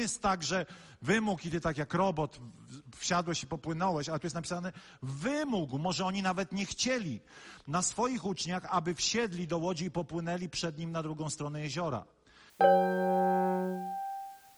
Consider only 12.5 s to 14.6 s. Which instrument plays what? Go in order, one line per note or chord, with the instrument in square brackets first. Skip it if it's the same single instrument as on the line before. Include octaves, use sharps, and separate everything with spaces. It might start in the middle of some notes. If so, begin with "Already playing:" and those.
[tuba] F#3 [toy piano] A#4 C#5 [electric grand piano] G5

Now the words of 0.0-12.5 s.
jest tak, że wymógł i ty tak jak robot wsiadłeś i popłynąłeś, ale tu jest napisane wymógł. Może oni nawet nie chcieli na swoich uczniach, aby wsiedli do łodzi i popłynęli przed nim na drugą stronę jeziora.